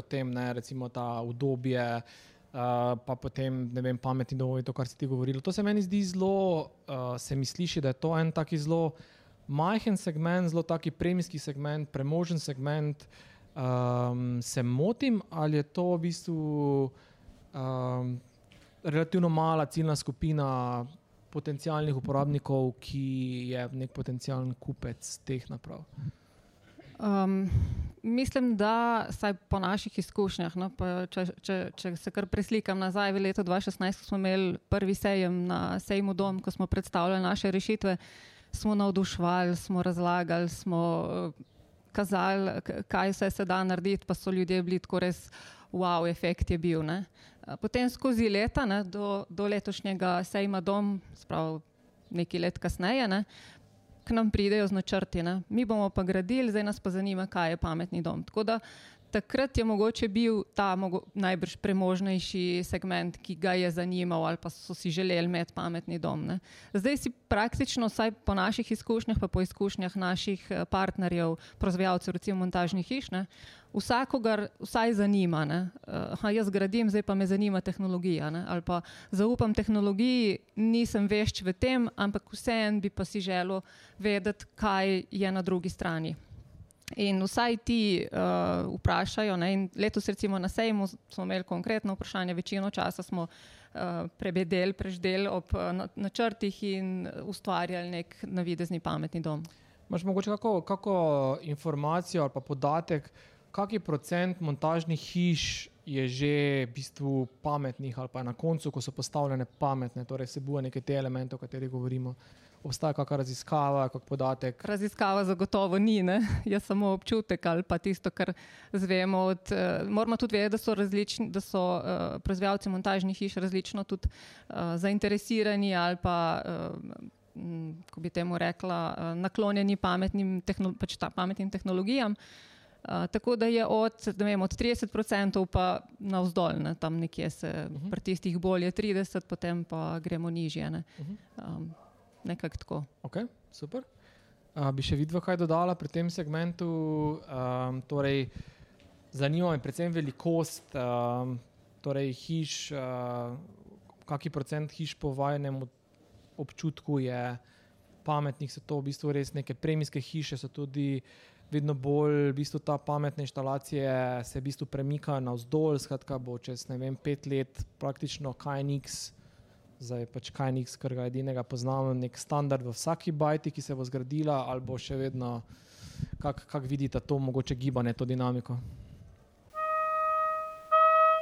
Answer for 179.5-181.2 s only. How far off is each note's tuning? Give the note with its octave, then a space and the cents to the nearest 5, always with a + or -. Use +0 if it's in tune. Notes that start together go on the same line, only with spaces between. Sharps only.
D#5 +20
D#5 +45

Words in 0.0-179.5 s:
o tem, ne, recimo ta udobje, uh, pa potem ne vem, pametni domovi, to, kar si ti govoril, to se meni zdi zelo, uh, se mi sliši, da je to en taki zelo majhen segment, zelo taki premijski segment, premožen segment. Um, se motim, ali je to v bistvu um, relativno mala ciljna skupina potencijalnih uporabnikov, ki je nek potencijalen kupec teh naprav? Um, mislim, da saj po naših izkušnjah, no, če, če, če se kar preslikam nazaj, v letu 2016 smo imeli prvi sejem na sejmu Dom, ko smo predstavljali naše rešitve, smo navduševali, smo razlagali, smo uh, kazali, kaj vse se da narediti, pa so ljudje bili tako res wow, efekt je bil. Ne. Potem skozi leta, ne, do, do letošnjega sejma dom, sprav nekaj let kasneje, ne, k nam pridejo z načrti. Ne. Mi bomo pa gradili, zdaj nas pa zanima, kaj je pametni dom. Tako da takrat je mogoče bil ta mogo, najbrž premožnejši segment, ki ga je zanimal ali pa so si želeli imeti pametni dom. Ne. Zdaj si praktično, vsaj po naših izkušnjah, pa po izkušnjah naših eh, partnerjev, proizvajalcev, recimo montažnih hiš, ne, vsakogar vsaj zanima. Uh, jaz gradim, zdaj pa me zanima tehnologija. Ne, ali pa zaupam tehnologiji, nisem vešč v tem, ampak vseeno bi pa si želel vedeti, kaj je na drugi strani. In vsaj ti uh, vprašajo, ne, letos recimo na sejmu smo imeli konkretno vprašanje, večino časa smo uh, prebedeli, preždeli ob uh, načrtih in ustvarjali nek navidezni pametni dom. Imaš mogoče kako, kako informacijo ali pa podatek, kakšen procent montažnih hiš je že v bistvu pametnih, ali pa na koncu, ko so postavljene pametne, torej se boje neke te elemente, o katerih govorimo. Obstaja kakšna raziskava, kakšen podatek? Raziskava zagotovo ni, ne? je samo občutek ali pa tisto, kar zvemo. Od, uh, moramo tudi vedeti, da so, različni, da so uh, proizvajalci montažnih hiš različno tudi uh, zainteresirani ali pa. Uh, Ko bi temu rekla, naklonjeni pametnim, tehnolo pač pametnim tehnologijam. Uh, tako da je od, vem, od 30% pa navzdol, ne, tam nekje se uh mhm. -huh. pri tistih bolje 30%, potem pa gremo nižje. Ne. Uh -huh. um, Nekako tako. Okay, super. Uh, bi še videla, kaj dodala pri tem segmentu? Um, torej, zanima me predvsem velikost um, torej hiš, uh, kakšen procent hiš po vajenem občutku je pametnih, so to v bistvu res neke premijske hiše, so tudi vedno bolj v bistvu, ta pametne instalacije se v bistvu premikajo navzdol, skratka, bo čez ne vem, pet let praktično KNX. Zdaj pač KNX, kar ga edinega poznamo, nek standard v vsaki bajti, ki se bo zgradila, ali bo še vedno, kako kak vidite to mogoče gibanje, to dinamiko.